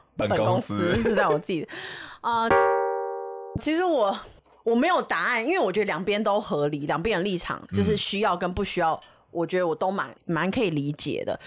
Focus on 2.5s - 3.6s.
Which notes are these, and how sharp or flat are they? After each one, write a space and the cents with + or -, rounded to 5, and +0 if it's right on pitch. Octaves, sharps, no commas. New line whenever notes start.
G4 +0 A#4 +15 C#5 +0